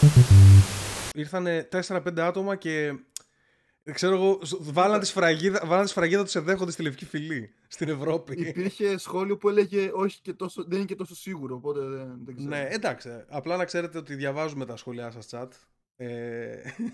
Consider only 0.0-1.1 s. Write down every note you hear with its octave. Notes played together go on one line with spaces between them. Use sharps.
D3
B2
G2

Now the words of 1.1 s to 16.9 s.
Ήρθανε 4-5 άτομα και Ξέρω εγώ, βάλαν τη σφραγίδα, βάλαν τη σφραγίδα τους εδέχονται στη λευκή φυλή στην Ευρώπη. Υπήρχε σχόλιο που έλεγε όχι και τόσο, δεν είναι και τόσο σίγουρο, οπότε δεν, δεν ξέρω. Ναι, εντάξει. Απλά να ξέρετε ότι διαβάζουμε τα σχόλιά σας chat. Ε,